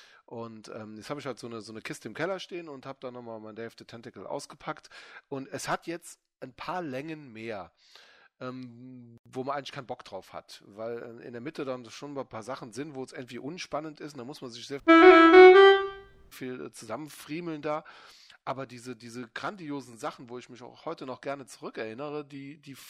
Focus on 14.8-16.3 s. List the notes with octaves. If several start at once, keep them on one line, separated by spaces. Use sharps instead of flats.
E4
F#4
E4
F#4
G4